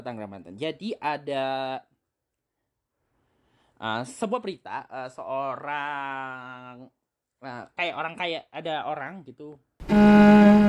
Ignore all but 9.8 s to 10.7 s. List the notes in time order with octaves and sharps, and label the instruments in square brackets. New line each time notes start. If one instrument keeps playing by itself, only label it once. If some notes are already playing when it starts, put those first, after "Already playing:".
[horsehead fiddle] G#3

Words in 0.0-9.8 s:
Tangerang Banten. Jadi ada uh, sebuah berita uh, seorang uh, kayak orang kayak ada orang gitu